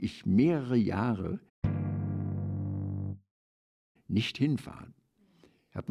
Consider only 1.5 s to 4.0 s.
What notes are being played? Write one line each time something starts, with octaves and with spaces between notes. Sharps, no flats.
G2 D3 E3 A#3